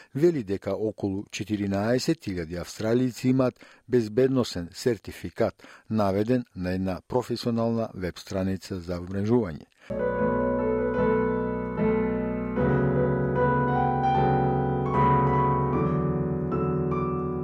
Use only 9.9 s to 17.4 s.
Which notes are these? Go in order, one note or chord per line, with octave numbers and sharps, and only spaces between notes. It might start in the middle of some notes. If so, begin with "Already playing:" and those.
Already playing: B1 B2 A3 C#5 D5
B4
C#5
B1 B2 A3 B4
C#5
A4
B4
B4
B1 B2 A3 A4
B1 B2 A3 A4
D2 C#3 F#3 B3 B4
B4
D2 C#3 F#3 B3 B4
F#5
G5
G5
D2 C#3 F#3 B3 A5
C#6
D2 C#3 F#3 B3 B5
B5
C#6
E2 D3 F#3 D6
E2 D3 F#3 E6
D6